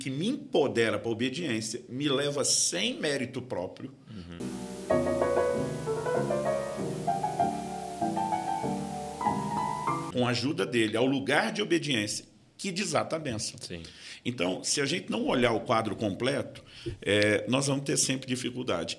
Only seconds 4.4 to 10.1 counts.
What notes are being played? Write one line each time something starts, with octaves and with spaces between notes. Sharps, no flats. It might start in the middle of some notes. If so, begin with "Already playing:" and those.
Already playing: C2 B2 F#3
E2 C#3 F3 C#5 D#5
C#5 D#5
B4 C#5
B4 C#5
D2 C3 D#3
A4
A#4
B4
C#2 C#3 F3 A#4 C5
C5 D5
C#5 D#5
C2 C3 D#3 F#3
F5 G5
F#5 G#5
D2 D3 F#3 F5 G5
A2 E3 G3 F5 G5
G5 A5
F#5 G#5
G5 A5
D#2 D3 G3
B5
C#2 C3 D#3 G3 G#5 A#5
A#5
A5 B5
C#3 E3 C6 D6